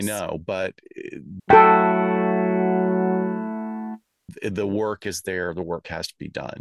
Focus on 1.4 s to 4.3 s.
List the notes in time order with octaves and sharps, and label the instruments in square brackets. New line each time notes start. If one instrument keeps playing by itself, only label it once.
[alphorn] F#3 [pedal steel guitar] A3 E4 F#4 [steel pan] A4 G5